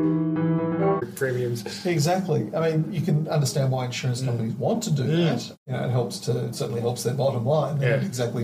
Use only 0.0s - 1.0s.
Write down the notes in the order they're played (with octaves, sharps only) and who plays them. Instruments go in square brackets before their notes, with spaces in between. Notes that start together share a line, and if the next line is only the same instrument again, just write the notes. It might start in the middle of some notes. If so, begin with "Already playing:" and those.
Already playing: [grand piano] E3 [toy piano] D#4 G4 A#4
[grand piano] E3
E3
E3
[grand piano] G3 [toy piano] G4 B4 G5 C#6